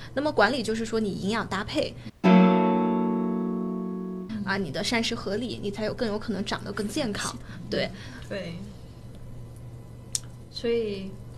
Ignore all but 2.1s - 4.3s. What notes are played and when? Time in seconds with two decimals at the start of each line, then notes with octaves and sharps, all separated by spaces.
2.24 F#3 A3 A#3 D4 E4